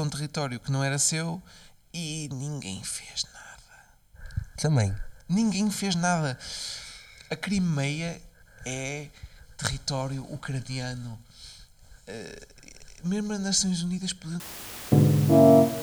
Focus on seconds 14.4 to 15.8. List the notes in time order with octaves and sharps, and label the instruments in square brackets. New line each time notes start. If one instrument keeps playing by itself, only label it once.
[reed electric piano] G#2 B2 D3
[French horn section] A#3 C#4 E4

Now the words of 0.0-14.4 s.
um território que não era seu e ninguém fez nada. Também. Ninguém fez nada. A Crimeia é território ucraniano. Eh, mesmo as Nações Unidas podiam